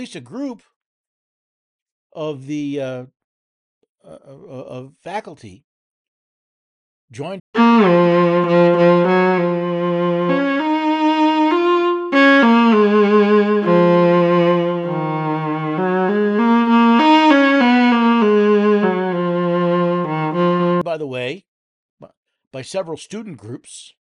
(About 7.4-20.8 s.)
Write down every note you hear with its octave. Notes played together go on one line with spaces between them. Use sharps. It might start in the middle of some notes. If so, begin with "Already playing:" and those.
A#3
F3
F3
F3
F#3
F3
C#4
D#4
F4
C#4
A#3
G#3
F3
D#3
F#3
G#3
A#3
A#3
D#4
C#4
B3
A#3
G#3
F#3
F3
D#3
F3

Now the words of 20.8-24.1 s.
by the way by several student groups